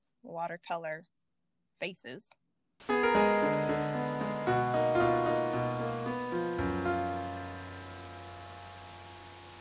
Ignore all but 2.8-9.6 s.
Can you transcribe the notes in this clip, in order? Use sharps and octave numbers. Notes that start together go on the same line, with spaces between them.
B3 G#4
A#4
G#3 G#4
D3
D3
B3
G#3
B2 F#4
A#3 D#4
F4
B2 D#4
A#3 D#4
B2
A#3
B3
F3
F#2
F4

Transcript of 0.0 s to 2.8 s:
watercolor faces,